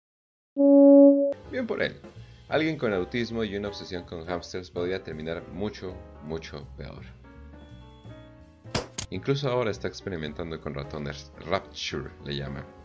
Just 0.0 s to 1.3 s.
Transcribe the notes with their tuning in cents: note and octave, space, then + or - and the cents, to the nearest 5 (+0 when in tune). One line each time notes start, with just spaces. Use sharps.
C#4 +20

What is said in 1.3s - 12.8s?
bien por él. Alguien con autismo y una obsesión con hamsters podría terminar mucho, mucho peor. Incluso ahora está experimentando con ratones. Rapture le llama.